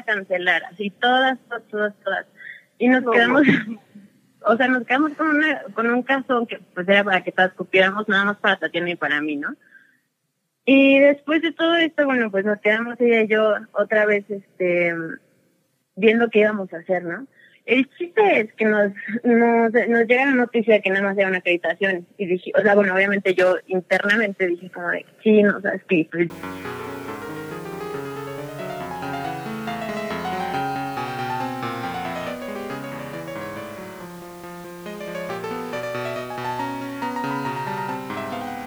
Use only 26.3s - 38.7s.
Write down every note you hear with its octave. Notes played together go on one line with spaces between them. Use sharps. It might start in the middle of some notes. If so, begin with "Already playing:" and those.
Already playing: F#2 E3
F#2
B2 G#4
A4
C#4
G#2 A4
A#4
D#3
A#4
F3 G#4
G4
F#2
G#4
C#3 A4
G#4
C#3 A4
C#5
D3 D5
D#5
F#3 E5
F5
F2
G#5
C#3 G5
F5
E3 F#5
A3
E2 F5
E5
G#3
E5
F2 E5
F#5
F#3
G5
C#3 G5
C#3
B2 G#5
G5
B2 G5
A5
C4 G#5
A#2
F2 G5
F#5
F2 E5
D#5
B3 D5
C#5
G#3
G4
C#3 G#4
C#5
E2
D5
E3 D5
C#5
G#2
C#5
A2 D5
F#3
F3
F3
F3
F3
G#3 D#5
D5
F3
C#5
A#2 G4
A4
B3
B2 D5
D5
B2
E5
B2 D#5
G#5
B2
A5
C#4 A#5
C#4
B3 A#5
A#5
C#3
B5
B2 A#5
A#5
G3 A5
A#5
C4 A5
G#2
E5
B3 F5
G5
F#5